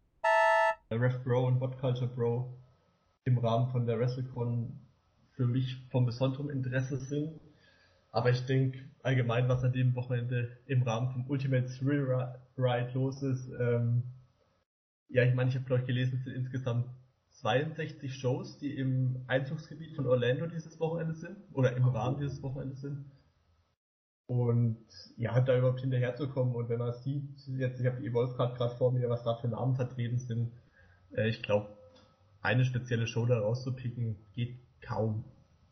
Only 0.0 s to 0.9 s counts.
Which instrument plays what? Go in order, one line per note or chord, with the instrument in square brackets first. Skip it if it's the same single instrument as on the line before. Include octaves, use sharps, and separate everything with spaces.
[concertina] E5 A5 A#5